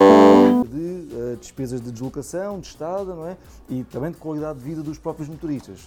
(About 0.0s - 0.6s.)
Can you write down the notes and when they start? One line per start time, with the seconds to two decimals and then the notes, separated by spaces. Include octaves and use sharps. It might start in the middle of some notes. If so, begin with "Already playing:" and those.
Already playing: G2 B4 E5
0.09 A3
0.31 B3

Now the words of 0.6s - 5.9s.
De uh, despesas de deslocação, de estada, não é? E também de qualidade de vida dos próprios motoristas.